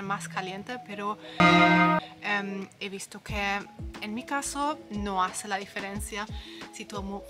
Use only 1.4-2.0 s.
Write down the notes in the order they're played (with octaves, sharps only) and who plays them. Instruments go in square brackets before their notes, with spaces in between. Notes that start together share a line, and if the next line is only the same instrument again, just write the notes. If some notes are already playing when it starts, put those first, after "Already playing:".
Already playing: [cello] F3 [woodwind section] D#4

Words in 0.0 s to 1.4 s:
más caliente, pero